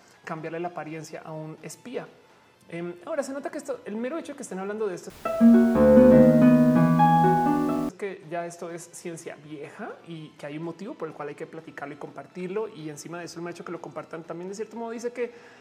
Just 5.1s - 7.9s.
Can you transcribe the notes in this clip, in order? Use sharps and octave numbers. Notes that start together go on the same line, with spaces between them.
E5
A#3
F#4
D2
B3
D#3
B3
E3
G#5
F#4
D4
E5